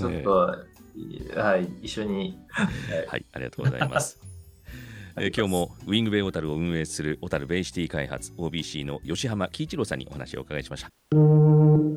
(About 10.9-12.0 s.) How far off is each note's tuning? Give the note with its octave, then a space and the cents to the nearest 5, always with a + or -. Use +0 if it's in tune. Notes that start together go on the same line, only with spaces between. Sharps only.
D#3 -35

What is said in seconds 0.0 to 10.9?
ちょっと、はい、一緒に。はい、ありがとうございます。え今日もウィングベイ小樽を運営する小樽ベイシティ開発 OBC の吉浜喜一郎さんにお話をお伺いしました。